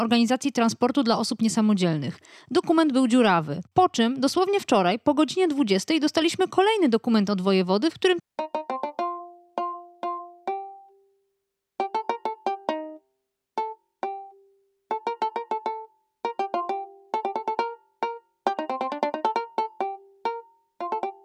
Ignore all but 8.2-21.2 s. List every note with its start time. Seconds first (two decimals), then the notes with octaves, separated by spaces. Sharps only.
8.39 D#4
8.55 D#4
8.70 C4
8.83 D4
8.99 F4
9.58 F4
10.03 F4
10.47 G4
11.80 G4
11.94 A4
12.09 A#4
12.25 A4
12.46 G4
12.69 D#4
13.58 A4
14.03 G4
14.91 A4
15.07 A#4
15.22 A4
15.36 A#4
15.51 A4
15.66 A4
16.25 A#4
16.39 G4
16.54 F4
16.69 G4
17.14 A4
17.25 G4
17.36 A4
17.48 A4
17.59 A#4
18.03 A#4
18.47 G4
18.59 D#4
18.69 C4
18.81 C4
18.92 D4
19.03 D4
19.14 D#4
19.25 A4
19.36 A#4
19.58 A4
19.80 G4
20.25 A#4
20.80 F4
20.92 A4
21.03 G4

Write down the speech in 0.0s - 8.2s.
organizacji transportu dla osób niesamodzielnych. Dokument był dziurawy. Po czym, dosłownie wczoraj, po godzinie 20 dostaliśmy kolejny dokument od wojewody, w którym